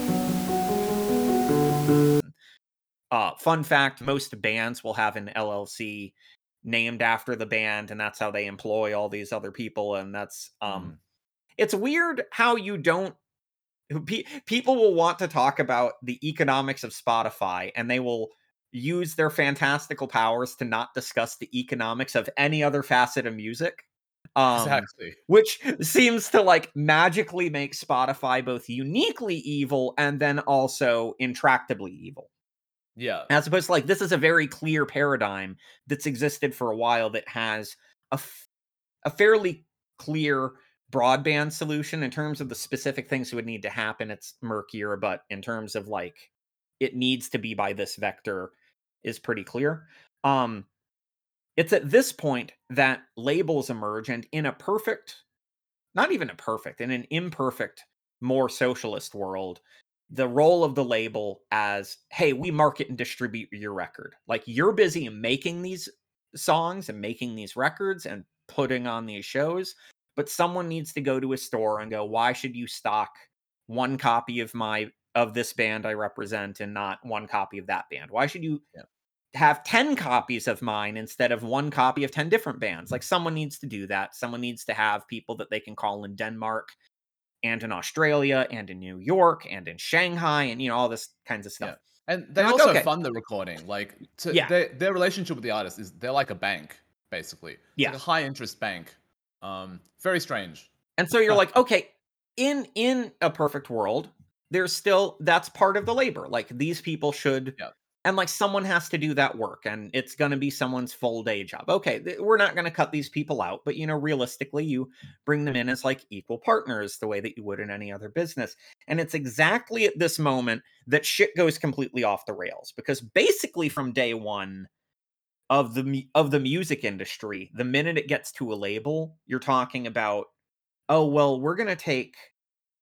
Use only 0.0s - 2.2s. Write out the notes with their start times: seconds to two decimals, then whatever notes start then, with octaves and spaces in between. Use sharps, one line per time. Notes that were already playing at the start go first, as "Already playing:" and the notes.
Already playing: B3 D4
0.08 F#3
0.28 F#3
0.48 F#4
0.68 G#3
0.88 G#3
1.08 B3
1.28 F#4
1.49 D3
1.69 D3
1.88 D3